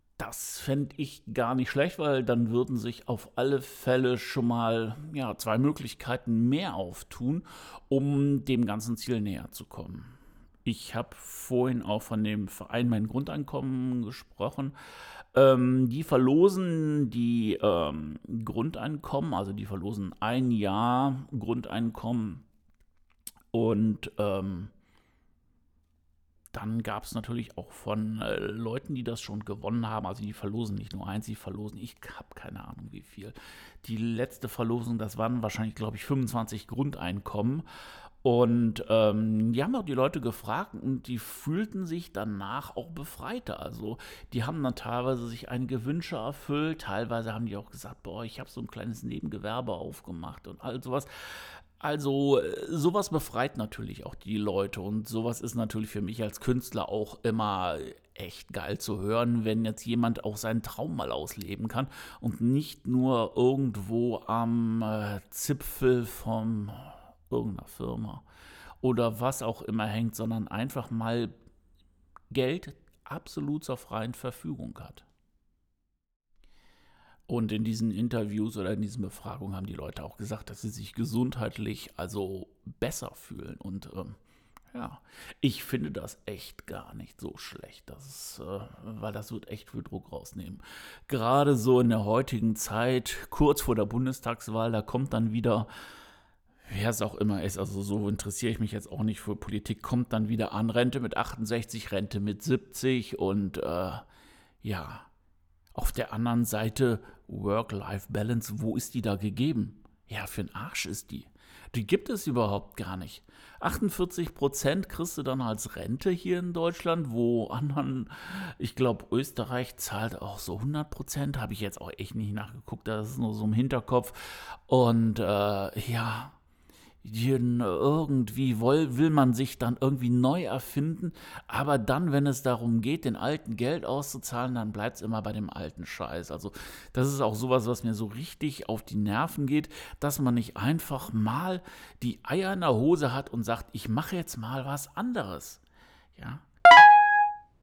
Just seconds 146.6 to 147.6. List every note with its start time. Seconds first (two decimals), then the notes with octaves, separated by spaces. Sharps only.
146.65 F5
146.71 B5
146.77 G#5